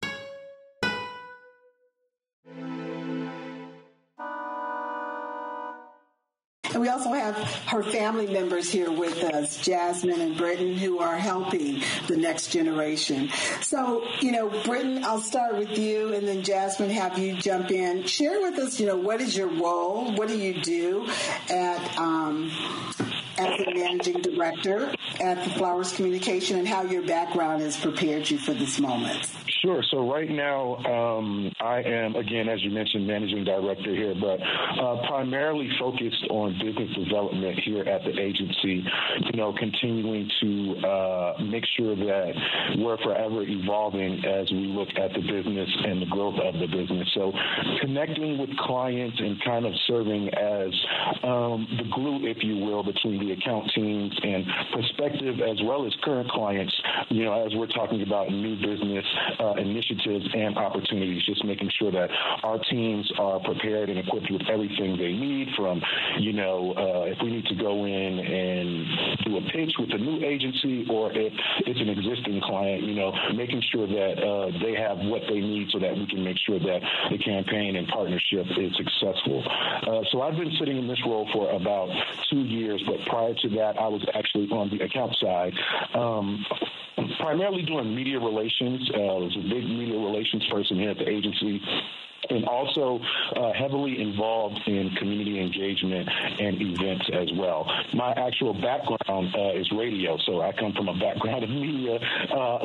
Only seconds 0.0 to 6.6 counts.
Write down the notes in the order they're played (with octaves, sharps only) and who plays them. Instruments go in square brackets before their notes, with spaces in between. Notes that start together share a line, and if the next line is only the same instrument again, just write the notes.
[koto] C#5
B4
[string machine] E3 C4 A4 B4
[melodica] B3 D4 D#4 B4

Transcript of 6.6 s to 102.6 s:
And we also have her family members here with us, Jasmine and Britton, who are helping the next generation. So, you know, Britton, I'll start with you and then Jasmine, have you jump in. Share with us, you know, what is your role? What do you do at, um, as the managing director at the Flowers Communication and how your background has prepared you for this moment. Sure. So right now, um, I am again, as you mentioned, managing director here, but uh, primarily focused on business development here at the agency. You know, continuing to uh, make sure that we're forever evolving as we look at the business and the growth of the business. So connecting with clients and kind of serving as um, the glue, if you will, between the account teams and prospective as well as current clients. You know, as we're talking about new business. Uh, initiatives and opportunities, just making sure that our teams are prepared and equipped with everything they need from, you know, uh, if we need to go in and do a pitch with a new agency or if it's an existing client, you know, making sure that uh, they have what they need so that we can make sure that the campaign and partnership is successful. Uh, so I've been sitting in this role for about two years, but prior to that, I was actually on the account side. Um, primarily doing media relations. Uh, was a big media relations person here at the agency and also uh, heavily involved in community engagement and events as well. My actual background uh, is radio, so I come from a background of media uh,